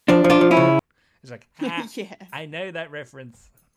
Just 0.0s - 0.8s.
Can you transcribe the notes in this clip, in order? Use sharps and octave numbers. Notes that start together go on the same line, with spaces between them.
F3 D4
F3
D4 F4
F3
C#4 E4
C#3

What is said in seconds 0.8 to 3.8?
It's like ah, yeah. I know that reference.